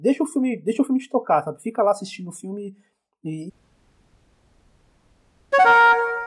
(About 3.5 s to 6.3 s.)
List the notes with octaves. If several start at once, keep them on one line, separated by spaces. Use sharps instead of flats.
C#5
F#5
A#4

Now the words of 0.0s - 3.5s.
deixa o filme, deixa o filme te tocar, sabe? Fica lá assistindo o filme e,